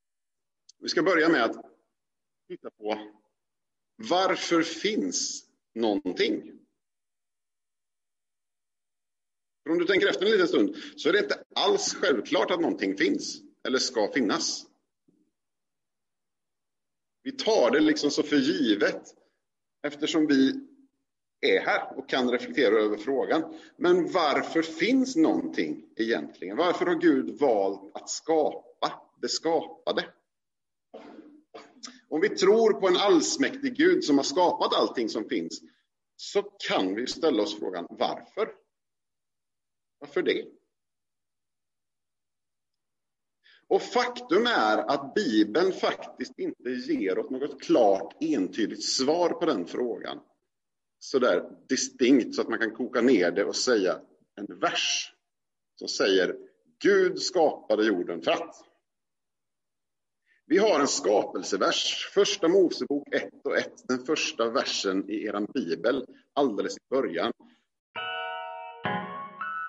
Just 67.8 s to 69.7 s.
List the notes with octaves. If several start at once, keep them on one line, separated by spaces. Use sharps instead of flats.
A#4 E5 F#5
F#3 G#3 B3
C#6
E6 F#6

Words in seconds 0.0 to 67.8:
Vi ska börja med att titta på varför finns någonting? För om du tänker efter en liten stund så är det inte alls självklart att någonting finns eller ska finnas. Vi tar det liksom så för givet eftersom vi är här och kan reflektera över frågan. Men varför finns någonting egentligen? Varför har Gud valt att skapa det skapade? Om vi tror på en allsmäktig Gud som har skapat allting som finns så kan vi ställa oss frågan varför? Varför det? Och faktum är att Bibeln faktiskt inte ger oss något klart entydigt svar på den frågan. Sådär distinkt så att man kan koka ner det och säga en vers som säger Gud skapade jorden för att. Vi har en skapelsevers, första Mosebok 1 och 1, den första versen i er bibel, alldeles i början.